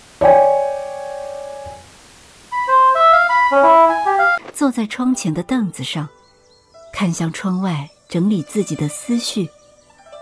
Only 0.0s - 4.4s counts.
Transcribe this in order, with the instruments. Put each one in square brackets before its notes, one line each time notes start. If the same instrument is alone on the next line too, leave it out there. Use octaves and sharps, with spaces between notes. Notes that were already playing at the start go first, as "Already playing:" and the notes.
[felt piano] C#5 D5 G5 G#5
[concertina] B5
C5
E5
F5
B5
C#4
E4
G#5
G4
F5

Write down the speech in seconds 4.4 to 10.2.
坐在窗前的凳子上，看向窗外，整理自己的思绪。